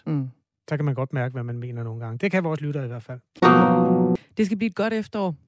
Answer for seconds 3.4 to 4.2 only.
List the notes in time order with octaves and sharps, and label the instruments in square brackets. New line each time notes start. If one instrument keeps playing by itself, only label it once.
[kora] B2 A#3 D#4 F#4 [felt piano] F3
[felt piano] F#3
F3
F#3